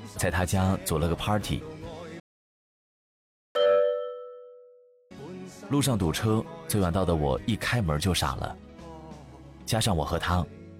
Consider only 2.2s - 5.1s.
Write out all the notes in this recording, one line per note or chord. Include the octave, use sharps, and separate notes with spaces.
B4 D5 E6 G7